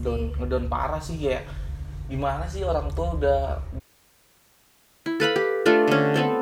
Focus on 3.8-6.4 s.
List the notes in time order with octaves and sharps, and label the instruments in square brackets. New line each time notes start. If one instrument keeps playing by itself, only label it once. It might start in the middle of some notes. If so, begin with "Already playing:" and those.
[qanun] E4
A4 B4 F5 B5
G4
A3 D4 F4 A4
D3 C#4
B3 C4 A4 C5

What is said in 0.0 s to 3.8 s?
ngedon ngedon parah sih kayak gimana sih orang tua udah